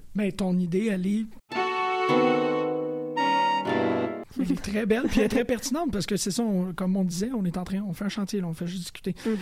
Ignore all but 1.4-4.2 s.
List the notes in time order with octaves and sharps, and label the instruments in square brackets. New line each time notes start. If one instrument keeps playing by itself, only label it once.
[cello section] F#4 A4 [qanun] A5
[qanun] D#3 B3 C4
[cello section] G3 C#4 [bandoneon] A#5
[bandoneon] G2 B2 [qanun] G#3 D5 F5 [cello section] A#3 E4